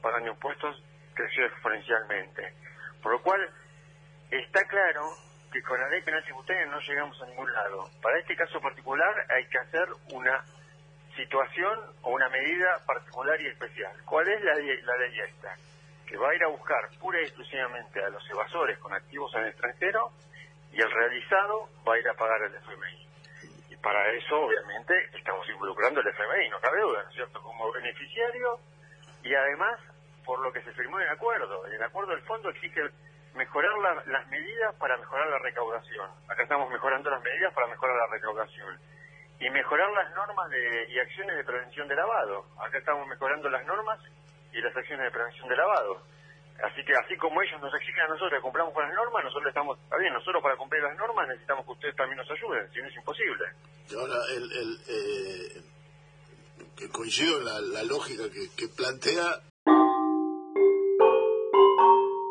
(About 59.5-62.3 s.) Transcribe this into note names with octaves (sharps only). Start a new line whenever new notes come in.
D#4 F#4 E5 G5 D6
G4
A4 C5 A5 C#6
G4 B5 C6
A#5 C#6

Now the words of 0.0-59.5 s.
pagando impuestos creció exponencialmente. Por lo cual, está claro que con la ley penal tributaria no llegamos a ningún lado. Para este caso particular hay que hacer una situación o una medida particular y especial. ¿Cuál es la, la ley esta? Que va a ir a buscar pura y exclusivamente a los evasores con activos en el extranjero y el realizado va a ir a pagar el FMI. Y para eso, obviamente, estamos involucrando el FMI, no cabe duda, ¿no es cierto?, como beneficiario y además por lo que se firmó el acuerdo. El acuerdo del fondo exige mejorar la- las medidas para mejorar la recaudación. Acá estamos mejorando las medidas para mejorar la recaudación. Y mejorar las normas de, y acciones de prevención de lavado. Acá estamos mejorando las normas y las acciones de prevención de lavado. Así que así como ellos nos exigen a nosotros que cumplamos con las normas, nosotros estamos, está bien, nosotros para cumplir las normas necesitamos que ustedes también nos ayuden, si no es imposible. Ahora, el, el, eh, coincido en la, lógica que, plantea